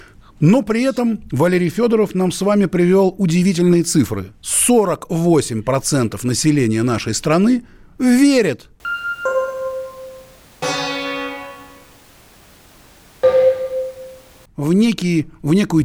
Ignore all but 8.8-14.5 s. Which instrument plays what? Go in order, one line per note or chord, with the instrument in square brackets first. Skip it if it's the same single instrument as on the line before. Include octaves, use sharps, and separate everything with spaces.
[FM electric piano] F6
C5
[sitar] B3 C#4
[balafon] C5